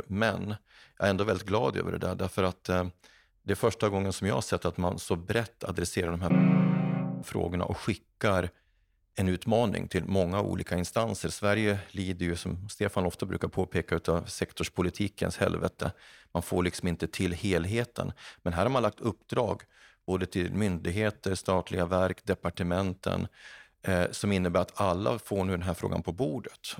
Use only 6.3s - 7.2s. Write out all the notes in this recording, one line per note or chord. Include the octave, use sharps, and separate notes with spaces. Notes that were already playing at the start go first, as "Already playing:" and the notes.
Already playing: C3 D#3 F#3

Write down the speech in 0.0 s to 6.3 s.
Men jag är ändå väldigt glad över det där, därför att eh, det är första gången som jag har sett att man så brett adresserar de här